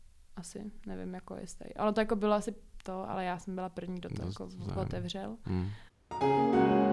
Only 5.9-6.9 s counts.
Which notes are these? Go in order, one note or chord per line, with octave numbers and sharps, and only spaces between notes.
A#5
C#3 G#4 G#5
A#3
C#2 F#4 F#5
C#4